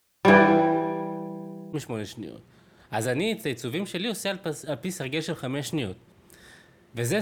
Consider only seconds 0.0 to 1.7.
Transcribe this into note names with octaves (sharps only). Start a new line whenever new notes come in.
E3 G3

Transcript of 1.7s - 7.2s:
משמונה שניות. אז אני את העיצובים שלי עושה על, פס, על פי סרגל של חמש שניות. וזה